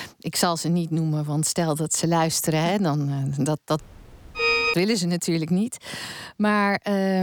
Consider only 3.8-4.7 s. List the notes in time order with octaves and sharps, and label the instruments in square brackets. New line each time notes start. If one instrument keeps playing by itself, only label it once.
[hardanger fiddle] A#4 [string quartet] D#6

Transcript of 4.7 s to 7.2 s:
willen ze natuurlijk niet. Maar